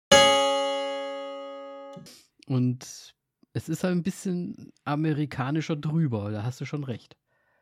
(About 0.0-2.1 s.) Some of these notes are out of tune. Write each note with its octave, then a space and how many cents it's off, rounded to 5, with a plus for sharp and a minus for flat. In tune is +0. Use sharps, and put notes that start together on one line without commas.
C#4 +0 G#4 +0 C#5 +0